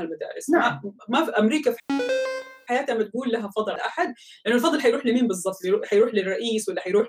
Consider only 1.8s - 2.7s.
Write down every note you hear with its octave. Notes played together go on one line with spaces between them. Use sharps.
C#4
B4
C5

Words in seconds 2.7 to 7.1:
حياتها ما تقول لها فضل أحد لأنه الفضل حيروح لمين بالضبط؟ يروح- حيروح للرئيس ولا حيروح